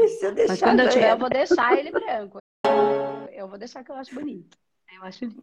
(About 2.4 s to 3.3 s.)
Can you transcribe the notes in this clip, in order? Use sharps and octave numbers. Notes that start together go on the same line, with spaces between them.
C#3 A3 C#4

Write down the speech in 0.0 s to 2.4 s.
Mas quando eu tiver, eu vou deixar ele branco.